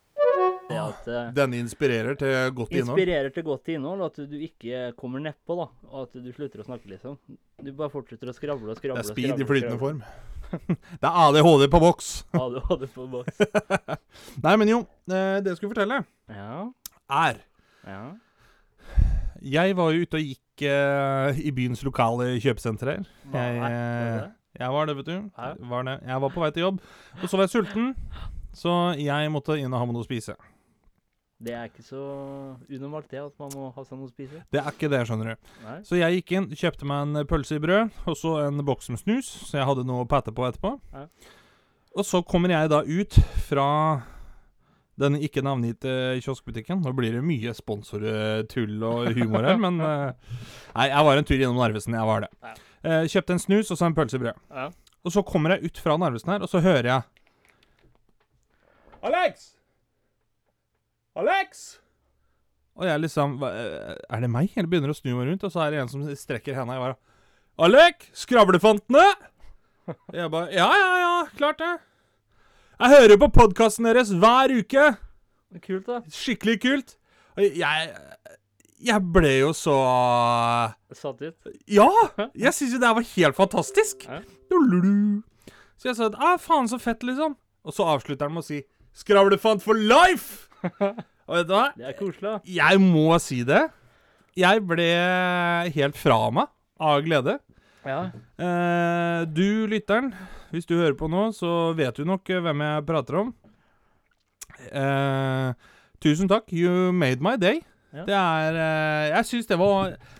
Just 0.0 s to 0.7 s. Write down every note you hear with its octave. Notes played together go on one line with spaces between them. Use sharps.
D5
B4
C#5
F#4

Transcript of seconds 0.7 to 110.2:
det at eh, Denne inspirerer til godt innhold. Inspirerer til godt innhold, at du ikke kommer nedpå, da. Og at du slutter å snakke, liksom. Du bare fortsetter å skravle og skravle. Det er speed i flytende form. det er ADHD på boks. ADHD på boks. Nei, men jo. eh, Det jeg skulle fortelle, Ja. er Ja. Jeg var jo ute og gikk eh, i byens lokale kjøpesentre her. Jeg, eh, jeg var det, vet du. Ja. Var det. Jeg var på vei til jobb, og så var jeg sulten. Så jeg måtte inn og ha med noe å spise. Det er ikke så unormalt, det, at man må ha seg noe å spise. Det er ikke det, skjønner du. Nei. Så jeg gikk inn, kjøpte meg en pølse i brød, og så en boks med snus, så jeg hadde noe å patte på etterpå. Nei. Og så kommer jeg da ut fra denne ikke navngitte kioskbutikken. Nå blir det mye sponsortull og humor her, men eh, Nei, jeg var en tur innom Narvesen, jeg var det. Ja. Eh, kjøpte en snus og så en pølsebrød. Ja. Og så kommer jeg ut fra Narvesen her, og så hører jeg Alex! Alex! Og jeg liksom eh, Er det meg? Eller begynner å snu meg rundt, og så er det en som strekker henda i været. Alek! Skravlefantene! Jeg bare Ja, ja, ja, klart det. Jeg hører på podkasten deres hver uke. Kult, da. Skikkelig kult. Jeg Jeg ble jo så Satt ut. Ja! Jeg syns jo det her var helt fantastisk. Ja. Så jeg sa at ah, faen, så fett, liksom. Og så avslutter han med å si 'Skravlefant for life'! Og vet du hva? Det er koselig, da. Jeg må si det. Jeg ble helt fra meg av glede. Ja. Eh, du, lytteren, hvis du hører på nå, så vet du nok eh, hvem jeg prater om. Eh, tusen takk. You made my day. Ja. Det er eh, Jeg syns det var